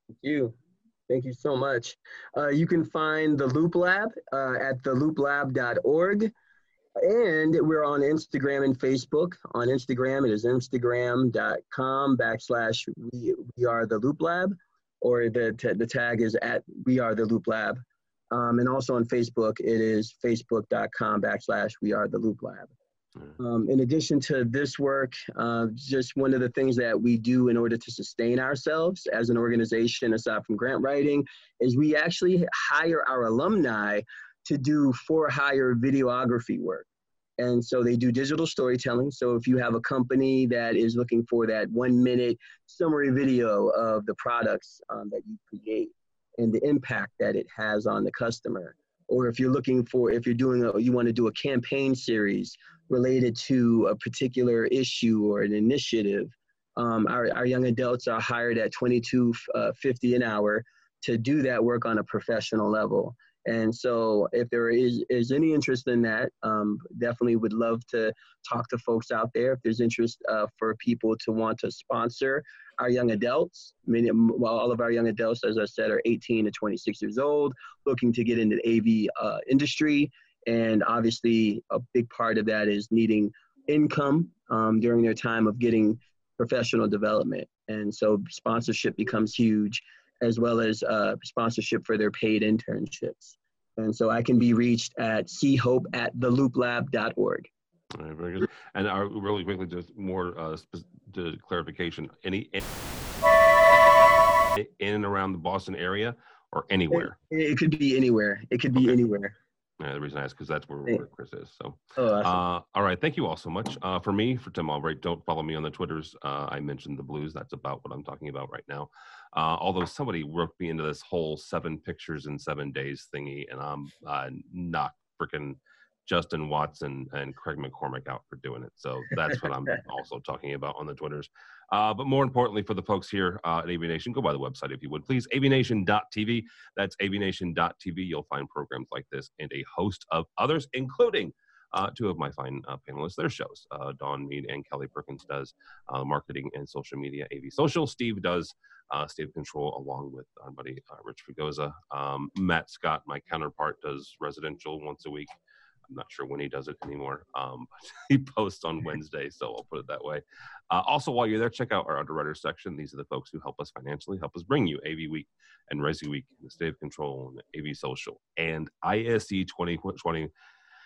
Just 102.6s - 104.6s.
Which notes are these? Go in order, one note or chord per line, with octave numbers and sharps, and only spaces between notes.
D5 E5 B5 C#6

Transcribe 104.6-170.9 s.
in and around the Boston area or anywhere? It, it could be anywhere. It could be okay. anywhere. Yeah, the reason I ask because that's where, where, Chris is. So, oh, awesome. uh, all right. Thank you all so much. Uh, for me, for Tim Albright, don't follow me on the Twitters. Uh, I mentioned the blues. That's about what I'm talking about right now. Uh, although somebody worked me into this whole seven pictures in seven days thingy, and I'm uh, not freaking Justin Watson and Craig McCormick out for doing it. So that's what I'm also talking about on the Twitters. Uh, but more importantly, for the folks here uh, at AVNation, go by the website if you would, please. AVNation.tv. That's AVNation.tv. You'll find programs like this and a host of others, including uh, two of my fine uh, panelists, their shows. Uh, Dawn Mead and Kelly Perkins does uh, marketing and social media, AV Social. Steve does uh, State Control along with our buddy uh, Rich Fugoza. Um, Matt Scott, my counterpart, does residential once a week. I'm not sure when he does it anymore, um, but he posts on Wednesday, so I'll put it that way. Uh, also, while you're there, check out our underwriter section. These are the folks who help us financially, help us bring you AV Week and Resi Week, the State of Control, and AV Social, and ISE 2020